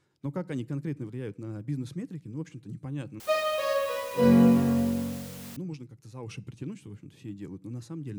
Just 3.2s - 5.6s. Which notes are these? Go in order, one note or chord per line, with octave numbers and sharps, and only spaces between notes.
D#5
C#5
B4
F#2 C#3 F#3 A#3 B4